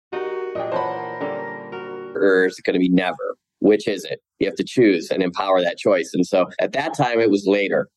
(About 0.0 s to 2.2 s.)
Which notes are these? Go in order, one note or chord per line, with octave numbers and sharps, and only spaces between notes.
D#4 F#4 G4 A#4 D#5
A#2 D4 G#4 D#5 G5
E3 A#4 C5 C#5 F#5 A5 B5
D3 G3 A#3 C#4 A4
F#4 A#4